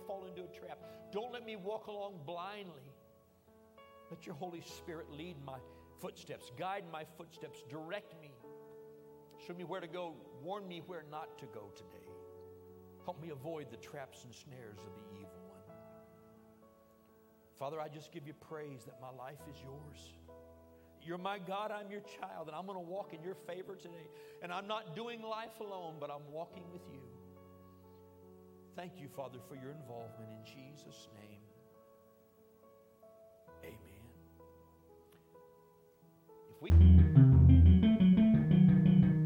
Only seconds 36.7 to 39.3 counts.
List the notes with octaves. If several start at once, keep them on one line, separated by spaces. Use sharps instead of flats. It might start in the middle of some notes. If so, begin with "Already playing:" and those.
Already playing: E2
F#3
D#3
C3
E2
C4
F#3
A3
F#3
A3
D#3
F#3
D#3
F#3
D#3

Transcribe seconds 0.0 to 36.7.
fall into a trap. Don't let me walk along blindly. Let your Holy Spirit lead my footsteps, guide my footsteps, direct me. Show me where to go. Warn me where not to go today. Help me avoid the traps and snares of the evil one. Father, I just give you praise that my life is yours. You're my God, I'm your child, and I'm going to walk in your favor today. And I'm not doing life alone, but I'm walking with you. Thank you, Father, for your involvement in Jesus' name. Amen we